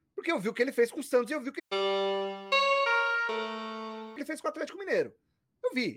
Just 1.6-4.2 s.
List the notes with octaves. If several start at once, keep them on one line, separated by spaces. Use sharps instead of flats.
G3
C#5
A#4
A3